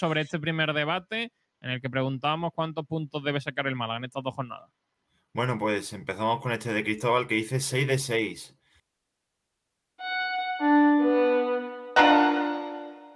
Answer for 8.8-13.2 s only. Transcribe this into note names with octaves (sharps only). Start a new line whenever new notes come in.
F#5
D4
B3
D4 F4 A#4 F#5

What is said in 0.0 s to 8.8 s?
sobre este primer debate en el que preguntábamos cuántos puntos debe sacar el Málaga en estas dos jornadas. Bueno, pues empezamos con este de Cristóbal que dice 6 de 6.